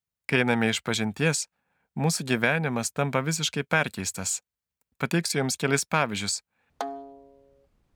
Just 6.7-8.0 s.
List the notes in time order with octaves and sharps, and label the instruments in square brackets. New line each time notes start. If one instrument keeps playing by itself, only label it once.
[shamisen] C#3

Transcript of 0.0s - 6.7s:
Kai einame iš pažinties, mūsų gyvenimas tampa visiškai perkeistas. Pateiksiu Jums kelis pavyzdžius,